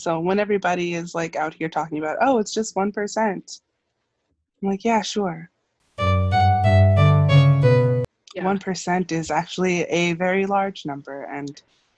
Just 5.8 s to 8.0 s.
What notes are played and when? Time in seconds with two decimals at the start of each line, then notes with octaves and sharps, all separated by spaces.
5.99 F#2 D5
6.31 G2 F#5
6.64 G2 E5
6.97 D3 D5
7.29 C#3 C#5
7.62 B2 B4